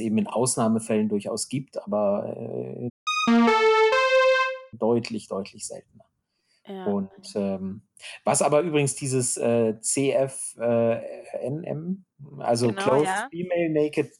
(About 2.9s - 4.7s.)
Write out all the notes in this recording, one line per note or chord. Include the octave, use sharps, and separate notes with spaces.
D#6
A#3
A4
C5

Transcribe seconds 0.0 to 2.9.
eben in Ausnahmefällen durchaus gibt, aber äh,